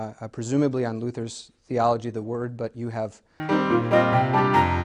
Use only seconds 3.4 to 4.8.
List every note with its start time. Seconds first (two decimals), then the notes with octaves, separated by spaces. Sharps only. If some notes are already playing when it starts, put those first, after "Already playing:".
Already playing: D#3
3.49 G3 D#4
3.52 C4
3.70 A#2 F4
3.91 G3 C4 F4 D#5
4.12 C3 G5
4.33 G3 D4 G4 A5
4.54 F2 A#5